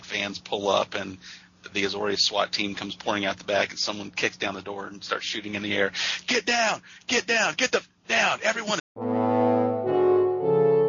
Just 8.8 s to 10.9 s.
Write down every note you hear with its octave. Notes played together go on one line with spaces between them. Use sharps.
A2 B3
G#2 D3 F#4
C#3 F3 A4